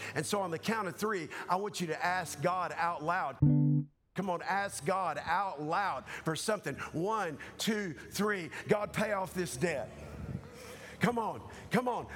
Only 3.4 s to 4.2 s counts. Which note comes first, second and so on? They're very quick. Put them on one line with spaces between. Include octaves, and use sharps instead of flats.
D3 B3 D4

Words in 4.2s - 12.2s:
Come on, ask God out loud for something. One, two, three free. God, pay off this debt. Come on, come on.